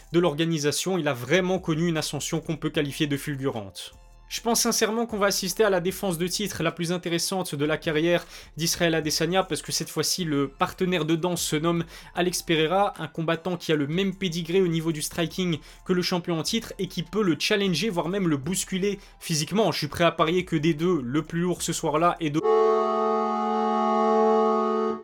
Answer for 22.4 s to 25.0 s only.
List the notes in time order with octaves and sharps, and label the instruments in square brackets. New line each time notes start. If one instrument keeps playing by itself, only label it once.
[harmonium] A3 F#4 G#4 A4